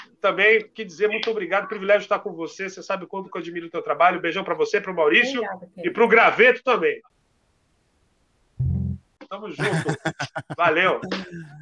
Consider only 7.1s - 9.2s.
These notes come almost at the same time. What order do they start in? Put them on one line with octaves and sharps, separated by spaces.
C3 F2 F3 G3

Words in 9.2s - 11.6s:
Tamo junto. Valeu.